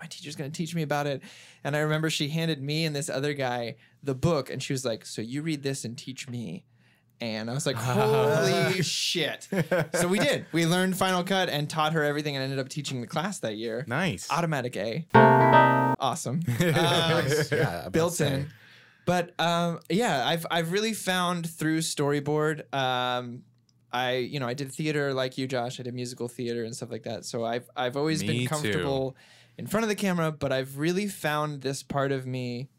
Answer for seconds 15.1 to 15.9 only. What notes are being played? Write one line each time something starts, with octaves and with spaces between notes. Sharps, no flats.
C3 A3 A#3
D#3 E4
D#4 D5 E5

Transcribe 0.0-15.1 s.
My teacher's going to teach me about it. And I remember she handed me and this other guy the book and she was like, so you read this and teach me. And I was like, holy shit. So we did. We learned Final Cut and taught her everything and ended up teaching the class that year. Nice. Automatic A.